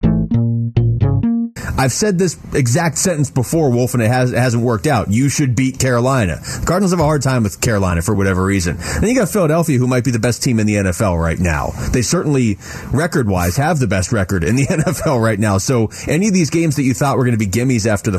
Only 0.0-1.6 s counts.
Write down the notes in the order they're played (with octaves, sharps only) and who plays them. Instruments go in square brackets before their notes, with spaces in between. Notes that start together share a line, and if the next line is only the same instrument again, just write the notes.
[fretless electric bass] G#1 G#2 E3 A3
A#2 A#3
A1 A#2
A1 G#2 C#3
A#3